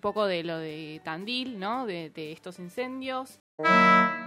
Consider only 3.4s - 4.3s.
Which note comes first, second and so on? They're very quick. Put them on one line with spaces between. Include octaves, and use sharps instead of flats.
D#3 E4 F#3 A#3